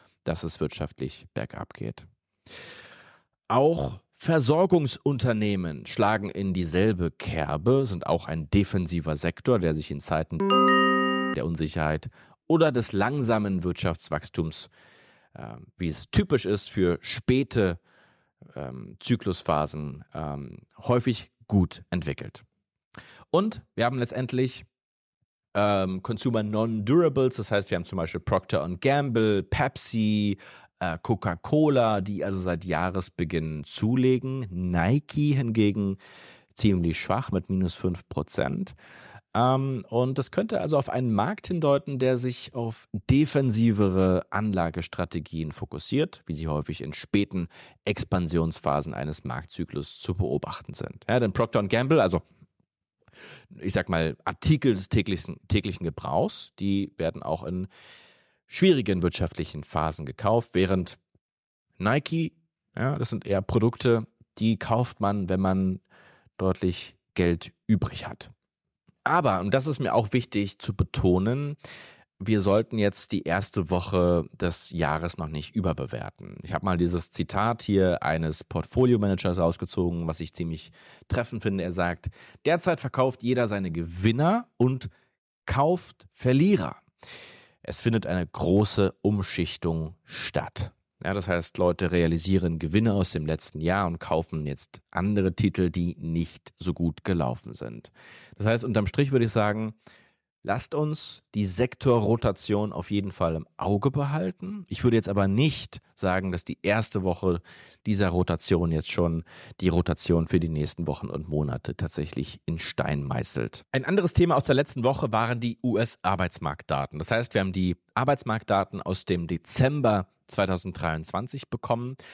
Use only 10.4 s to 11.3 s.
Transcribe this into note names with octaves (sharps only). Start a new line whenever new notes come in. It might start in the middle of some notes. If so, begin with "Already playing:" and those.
Already playing: G3
C4 D#6
A#6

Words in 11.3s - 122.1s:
der Unsicherheit oder des langsamen Wirtschaftswachstums, äh, wie es typisch ist für späte ähm, Zyklusphasen, ähm, häufig gut entwickelt. Und wir haben letztendlich ähm, Consumer Non-Durables, das heißt, wir haben zum Beispiel Procter Gamble, Pepsi, äh, Coca-Cola, die also seit Jahresbeginn zulegen. Nike hingegen ziemlich schwach mit minus fünf Prozent. Ähm, und das könnte also auf einen Markt hindeuten, der sich auf defensivere Anlagestrategien fokussiert, wie sie häufig in späten Expansionsphasen eines Marktzyklus zu beobachten sind. Ja, denn Procter Gamble, also ich sag mal, Artikel des täglichen, täglichen Gebrauchs, die werden auch in schwierigen wirtschaftlichen Phasen gekauft, während Nike, ja, das sind eher Produkte, die kauft man, wenn man deutlich Geld übrig hat. Aber, und das ist mir auch wichtig zu betonen, wir sollten jetzt die erste Woche des Jahres noch nicht überbewerten. Ich habe mal dieses Zitat hier eines Portfolio-Managers ausgezogen, was ich ziemlich treffend finde. Er sagt, derzeit verkauft jeder seine Gewinner und kauft Verlierer. Es findet eine große Umschichtung statt. Ja, das heißt, Leute realisieren Gewinne aus dem letzten Jahr und kaufen jetzt andere Titel, die nicht so gut gelaufen sind. Das heißt, unterm Strich würde ich sagen, Lasst uns die Sektorrotation auf jeden Fall im Auge behalten. Ich würde jetzt aber nicht sagen, dass die erste Woche dieser Rotation jetzt schon die Rotation für die nächsten Wochen und Monate tatsächlich in Stein meißelt. Ein anderes Thema aus der letzten Woche waren die US-Arbeitsmarktdaten. Das heißt, wir haben die Arbeitsmarktdaten aus dem Dezember 2023 bekommen.